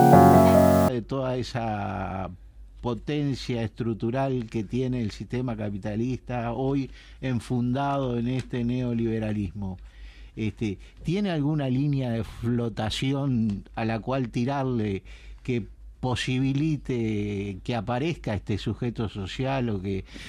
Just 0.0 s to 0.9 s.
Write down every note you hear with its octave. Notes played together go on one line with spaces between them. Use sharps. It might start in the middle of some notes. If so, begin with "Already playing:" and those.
Already playing: C#3 F3 A#3 F#5 G5
F#2 F5
A#3 E5
C#4 D#5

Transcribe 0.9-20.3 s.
de toda esa potencia estructural que tiene el sistema capitalista hoy enfundado en este neoliberalismo. Este, ¿Tiene alguna línea de flotación a la cual tirarle que posibilite que aparezca este sujeto social o que